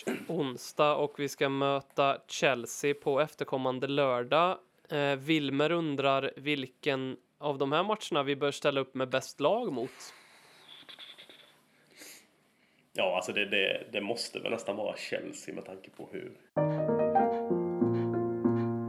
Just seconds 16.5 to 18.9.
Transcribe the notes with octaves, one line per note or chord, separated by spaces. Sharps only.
D#3 D5
D#5
A#3
D#5
G5
A#3 F5
F3
A#2
F4
A#2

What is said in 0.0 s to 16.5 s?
onsdag och vi ska möta Chelsea på efterkommande lördag. Eh, Wilmer undrar vilken av de här matcherna vi bör ställa upp med bäst lag mot. Ja, alltså det, det, det måste väl nästan vara Chelsea med tanke på hur